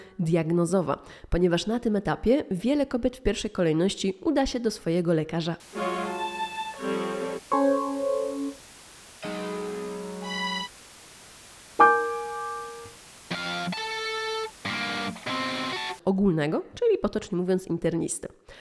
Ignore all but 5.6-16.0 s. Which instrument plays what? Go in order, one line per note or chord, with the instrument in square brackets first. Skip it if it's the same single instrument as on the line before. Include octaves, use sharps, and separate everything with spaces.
[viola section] F#3 G#3 F4 C#5
A5
F3 G3 C4 A4 C#5
[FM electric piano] C#4 A4 C5 C#5
[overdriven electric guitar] F#3 D#5 [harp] G#3 D#4
[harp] G#5 [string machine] B5
[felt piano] A#4 G#5 D6 G6
[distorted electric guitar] F2 F5
A4 A5
G2 A#3
B2 C4
F#4 A5